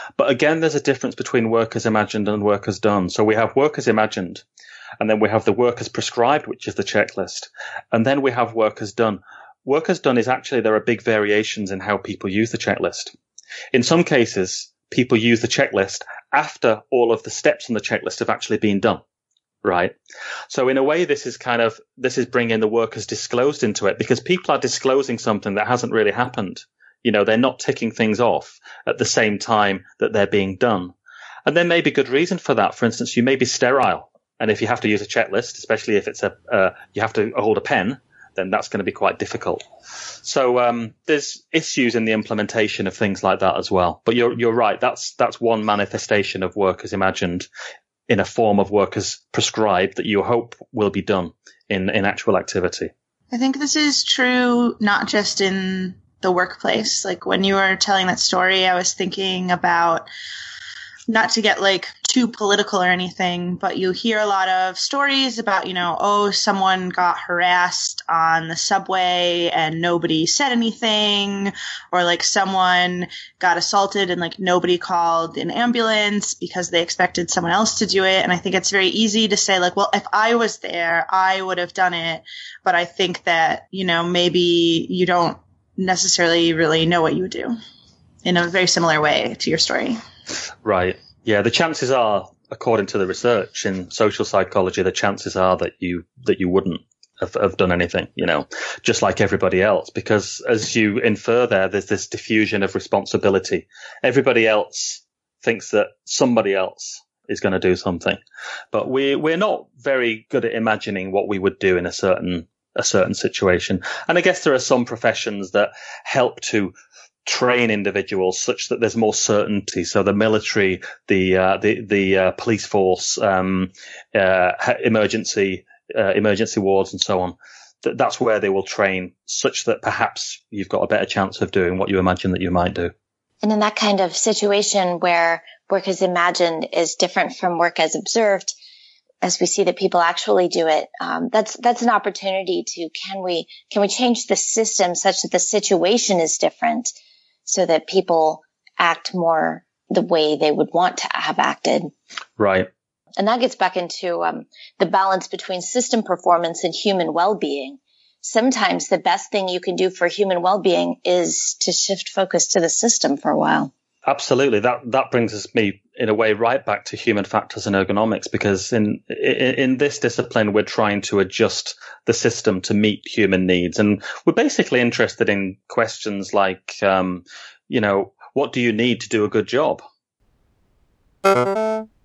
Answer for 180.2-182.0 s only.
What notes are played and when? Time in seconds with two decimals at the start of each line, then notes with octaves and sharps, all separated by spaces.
181.25 G3
181.35 B2
181.45 G3
181.55 A3